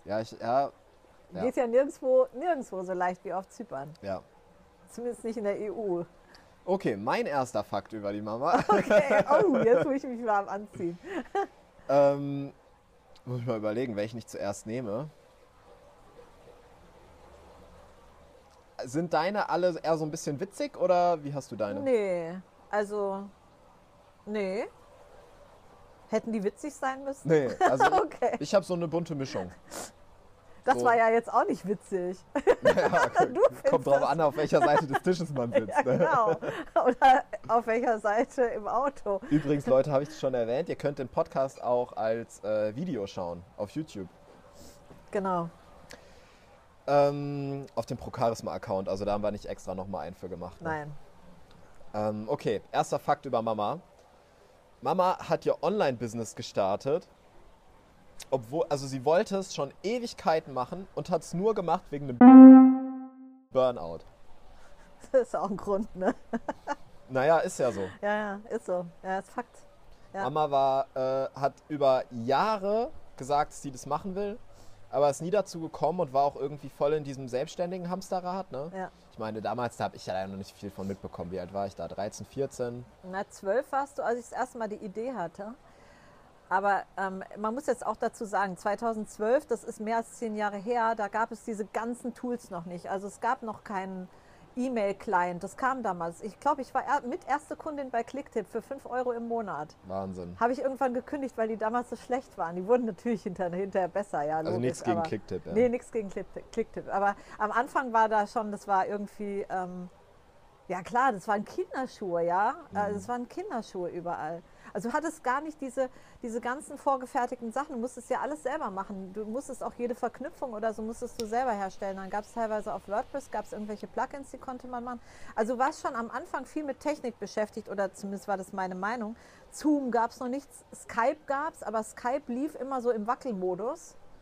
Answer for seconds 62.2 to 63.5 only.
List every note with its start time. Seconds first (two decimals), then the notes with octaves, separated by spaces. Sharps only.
62.21 B3
62.27 C4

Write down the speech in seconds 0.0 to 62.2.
Ja, ich, ja, Ja. Geht ja nirgendwo, nirgendwo so leicht wie auf Zypern. ja. Zumindest nicht in der EU. Okay, mein erster Fakt über die Mama. Okay, oh, jetzt muss ich mich warm anziehen. Ähm, muss ich mal überlegen, welchen ich zuerst nehme. Sind deine alle eher so ein bisschen witzig oder wie hast du deine? Nee, also, nee. Hätten die witzig sein müssen? Nee, also Okay. ich habe so eine bunte Mischung. Das so, war ja jetzt auch nicht witzig. ja, kommt drauf das- an, auf welcher Seite des Tisches man sitzt. Ja, ne? genau. Oder auf welcher Seite im Auto. Übrigens, Leute, habe ich es schon erwähnt, ihr könnt den Podcast auch als äh, Video schauen auf YouTube. Genau. Ähm, auf dem Procharisma-Account, also da haben wir nicht extra nochmal einen für gemacht. Ne? Nein. Ähm, okay, erster Fakt über Mama. Mama hat ihr Online-Business gestartet, obwohl, also sie wollte es schon Ewigkeiten machen und hat es nur gemacht wegen einem